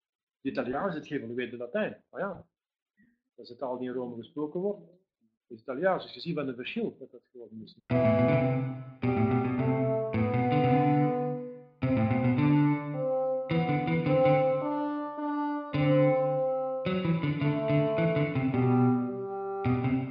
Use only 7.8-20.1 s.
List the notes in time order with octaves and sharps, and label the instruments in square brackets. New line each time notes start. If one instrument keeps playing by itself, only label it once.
[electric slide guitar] B2 [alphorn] E3
[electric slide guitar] A2
B2
D3
C3
[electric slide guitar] B2 [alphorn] G3
[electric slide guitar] A2
B2
B2
[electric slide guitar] C3 [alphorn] A3
[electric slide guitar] A2 [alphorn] B3
[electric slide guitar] B2
D3
C3
D3
[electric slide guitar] C3 [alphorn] C4
[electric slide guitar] A2
B2
B2
[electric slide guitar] D3 [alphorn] D4
[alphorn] C4
[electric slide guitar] E3 [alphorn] B3
[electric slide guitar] D3
E3
[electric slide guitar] D3 [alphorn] C4
[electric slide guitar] D3
[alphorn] D4
D4
[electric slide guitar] D3 [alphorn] C4
[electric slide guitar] F#3
E3
D3
[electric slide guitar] D3 [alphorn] A3
[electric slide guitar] D3
E3
D3
C3
[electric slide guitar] B2 [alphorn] G3
[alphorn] G3
[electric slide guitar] B2
C3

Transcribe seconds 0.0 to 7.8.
Het Italiaans is het geëvolueerde Latijn. Maar ja, dat is de taal die in Rome gesproken wordt. Het is Italiaans, dus je ziet wat een verschil dat dat geworden is.